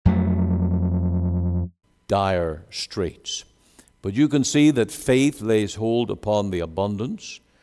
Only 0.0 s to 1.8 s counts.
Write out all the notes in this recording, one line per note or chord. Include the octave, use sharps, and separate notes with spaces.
F2 F#3 A3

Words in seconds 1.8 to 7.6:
dire straits. But you can see that faith lays hold upon the abundance